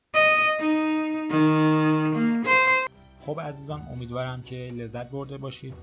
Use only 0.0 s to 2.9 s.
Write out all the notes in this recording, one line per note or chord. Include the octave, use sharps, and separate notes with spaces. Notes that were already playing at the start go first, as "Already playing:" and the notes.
D#5
D#4
D#3
A#3
C5